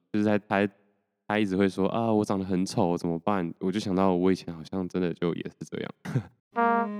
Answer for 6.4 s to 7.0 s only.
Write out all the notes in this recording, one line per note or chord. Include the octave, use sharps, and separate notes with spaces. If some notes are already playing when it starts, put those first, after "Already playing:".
G#3 A#3